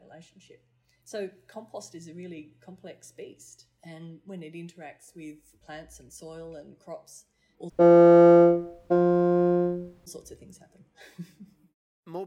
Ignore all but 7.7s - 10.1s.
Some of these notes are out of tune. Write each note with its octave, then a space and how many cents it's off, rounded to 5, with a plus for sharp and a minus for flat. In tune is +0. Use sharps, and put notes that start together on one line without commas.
F3 -30
F3 +10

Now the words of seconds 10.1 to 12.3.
sorts of things happen. more